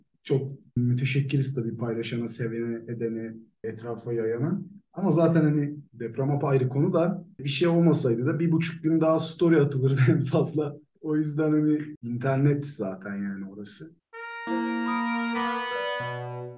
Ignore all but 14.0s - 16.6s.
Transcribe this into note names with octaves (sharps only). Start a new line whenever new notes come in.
A#4
A#3 E4 C5
B5 D#6
B3 B5 D6 B6
B4 D5
B2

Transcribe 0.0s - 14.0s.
Çok müteşekkiriz tabii paylaşana, sevene, edene, etrafa yayana. Ama zaten hani deprem apayrı konu da bir şey olmasaydı da bir buçuk gün daha story atılırdı en fazla. O yüzden hani internet zaten yani orası.